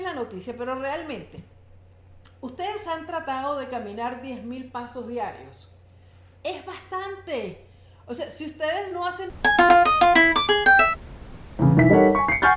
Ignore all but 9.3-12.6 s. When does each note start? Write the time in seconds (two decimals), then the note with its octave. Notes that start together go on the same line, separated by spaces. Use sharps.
9.44 G#5
9.59 F4
9.70 F4
9.85 D#5
10.01 F4
10.15 E4
10.36 D6
10.49 G#4
10.66 G5
10.79 E5
11.59 E2 A2 C#3
11.77 B1 E3 E5 B6
11.90 G3 D#4 A4 A#4 C#5 F#5
12.15 G#5 C#6
12.28 C7 C#7
12.42 F#5 G#5 C#6 F6 G6 A6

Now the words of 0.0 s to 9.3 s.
la noticia, pero realmente, ustedes han tratado de caminar 10 mil pasos diarios. Es bastante. O sea, si ustedes no hacen